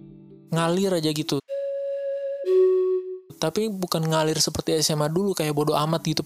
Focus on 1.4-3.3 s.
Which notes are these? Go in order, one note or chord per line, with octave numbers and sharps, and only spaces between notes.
C#5
F#4